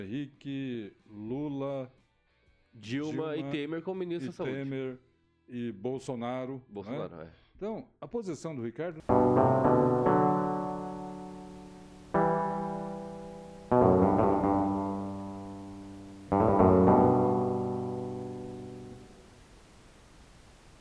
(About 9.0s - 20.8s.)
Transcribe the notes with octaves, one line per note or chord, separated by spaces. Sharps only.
G2 B2
A2 C3
B2 D3
D3 F#3
E3 G3
B2
F#2 A2
G2
A2
G2
G2
G2
A2
G2
F#2 A2
G2 B2